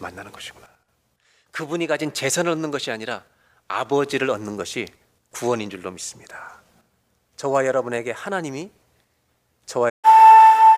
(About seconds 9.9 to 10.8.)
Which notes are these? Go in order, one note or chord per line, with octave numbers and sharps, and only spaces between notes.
A5